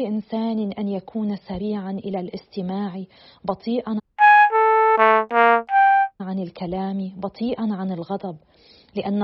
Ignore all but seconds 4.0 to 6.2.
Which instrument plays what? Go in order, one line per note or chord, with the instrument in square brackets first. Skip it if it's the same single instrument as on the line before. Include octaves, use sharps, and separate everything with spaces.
[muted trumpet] G#5
A4
A3
A#3
G5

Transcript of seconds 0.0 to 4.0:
إنسان أن يكون سريعا إلى الاستماع بطيئا